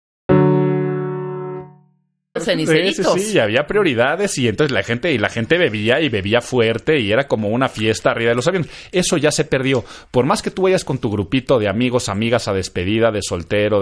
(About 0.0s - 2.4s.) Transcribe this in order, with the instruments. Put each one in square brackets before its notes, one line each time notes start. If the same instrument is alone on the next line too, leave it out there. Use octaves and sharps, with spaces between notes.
[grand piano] D3 F#3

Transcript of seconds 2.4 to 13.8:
los ceniceritos. Sí, sí, sí, y había prioridades y entonces la gente y la gente bebía y bebía fuerte y era como una fiesta arriba de los aviones. Eso ya se perdió. Por más que tú vayas con tu grupito de amigos, amigas a despedida, de soltero,